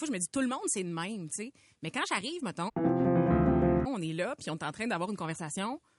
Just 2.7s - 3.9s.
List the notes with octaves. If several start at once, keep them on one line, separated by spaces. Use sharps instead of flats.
E3
C3 F3
C3 F3
E3
D2 F3
C3 F3
F3